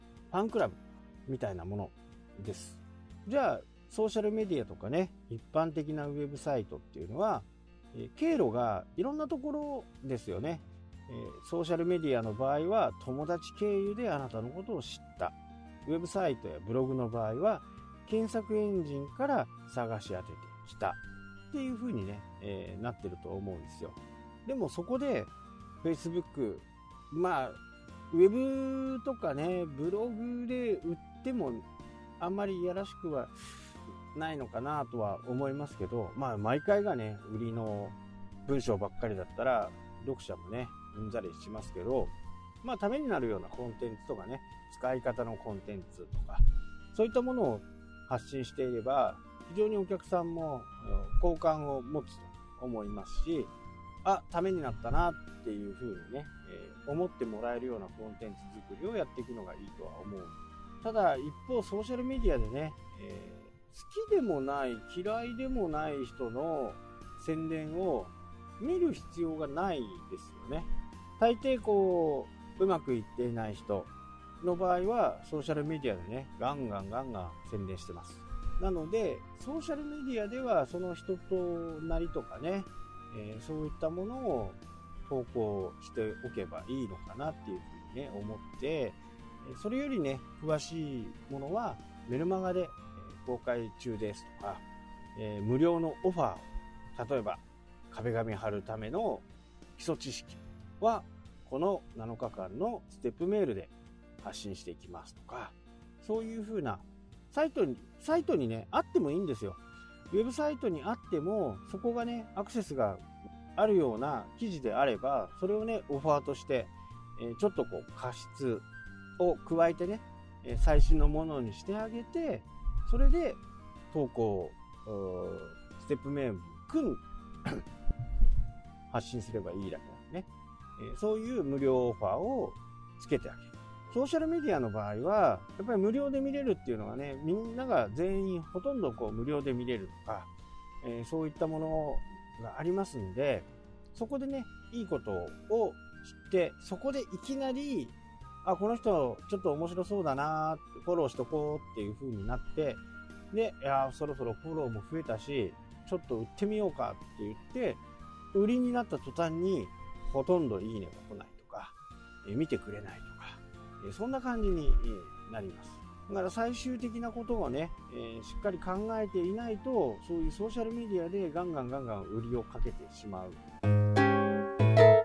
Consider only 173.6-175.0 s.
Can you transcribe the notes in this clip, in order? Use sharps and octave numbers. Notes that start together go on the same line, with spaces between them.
G#2
C#4 G4 C#5
A2 B4
A4 A#4 E5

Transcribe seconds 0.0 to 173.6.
ファンクラブみたいなものです。じゃあ、ソーシャルメディアとかね、一般的なウェブサイトっていうのは、え経路がいろんなところですよね。えソーシャルメディアの場合は友達経由であなたのことを知った。ウェブサイトやブログの場合は検索エンジンから探し当ててきた。っていう風にね、えーなってると思うんですよ。でもそこで Facebook、まあ、ウェブとかね、ブログで売ってもあんまりいやらしくはないのかなとは思いますけど、まあ毎回がね、売りの文章ばっかりだったら読者もね、うんざりしますけど、まあためになるようなコンテンツとかね、使い方のコンテンツとか、そういったものを発信していれば、非常にお客さんも好感を持つと思いますし、あ、ためになったなっていうふうにね、えー思ってもらえるようなコンテンツ作りをやっていくのがいいとは思う。ただ一方ソーシャルメディアでね、えー好きでもない、嫌いでもない人の宣伝を見る必要がないですよね。大抵こう、うまくいっていない人の場合は、ソーシャルメディアでね、ガンガンガンガン宣伝してます。なので、ソーシャルメディアではその人となりとかね、えー、そういったものを投稿しておけばいいのかなっていうふうにね、思って、それよりね、詳しいものはメルマガで公開中ですとか、えー、無料のオファー、例えば壁紙貼るための基礎知識は、この7日間のステップメールで 発信していきますとか、そういうふうなサイトに、サイトにね、あってもいいんですよ。ウェブサイトにあっても、そこがね、アクセスがあるような記事であれば、それをね、オファーとして、え、ちょっとこう、過失を加えてね、え、最新のものにしてあげて、それで投稿、ステップメール組ん発信すればいいだけなんでね、え、そういう無料オファーをつけてあげる。ソーシャルメディアの場合は、やっぱり無料で見れるっていうのはね、みんなが全員ほとんどこう無料で見れるとか、えー、そういったものがありますんで、そこでね、いいことを知って、そこでいきなり、あ、この人ちょっと面白そうだなフォローしとこうっていう風になって、で、いや、そろそろフォローも増えたし、ちょっと売ってみようかって言って、売りになった途端に、ほとんどいいねが来ないとか、え見てくれないとか、そんな感じになります。だから最終的なことをね、えー、しっかり考えていないと、そういうソーシャルメディアでガンガンガンガン売りをかけてしまう